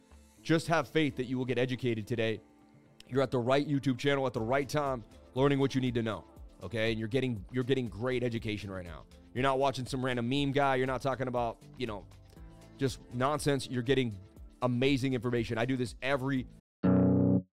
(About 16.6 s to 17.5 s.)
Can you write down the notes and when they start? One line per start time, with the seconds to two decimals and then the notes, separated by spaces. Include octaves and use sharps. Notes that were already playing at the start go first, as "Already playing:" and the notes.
16.84 B1 F#2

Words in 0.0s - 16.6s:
Just have faith that you will get educated today. You're at the right YouTube channel at the right time, learning what you need to know. Okay, and you're getting you're getting great education right now. You're not watching some random meme guy. You're not talking about you know just nonsense. You're getting amazing information. I do this every